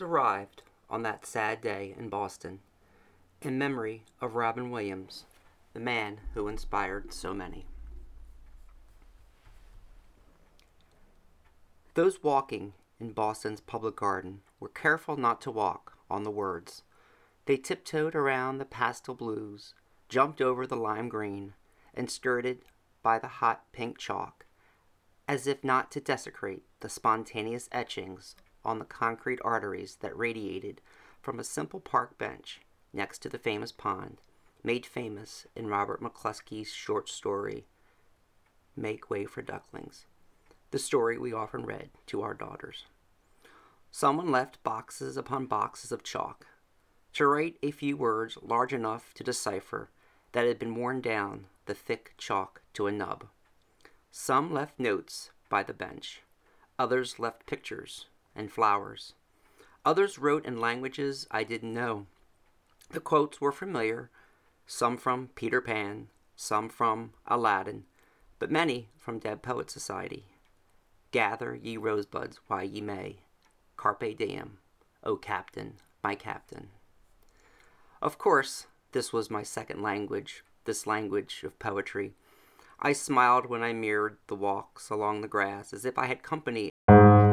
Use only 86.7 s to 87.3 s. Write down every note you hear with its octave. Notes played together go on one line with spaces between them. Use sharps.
G#2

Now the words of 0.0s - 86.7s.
arrived on that sad day in Boston in memory of Robin Williams, the man who inspired so many. Those walking in Boston's public garden were careful not to walk on the words. They tiptoed around the pastel blues, jumped over the lime green, and skirted by the hot pink chalk, as if not to desecrate the spontaneous etchings on the concrete arteries that radiated from a simple park bench next to the famous pond, made famous in Robert McCloskey's short story, Make Way for Ducklings, the story we often read to our daughters. Someone left boxes upon boxes of chalk to write a few words large enough to decipher that had been worn down the thick chalk to a nub. Some left notes by the bench, others left pictures and flowers. Others wrote in languages I didn't know. The quotes were familiar, some from Peter Pan, some from Aladdin, but many from Dead Poet Society. Gather ye rosebuds while ye may. Carpe diem, O captain, my captain. Of course, this was my second language, this language of poetry. I smiled when I mirrored the walks along the grass as if I had company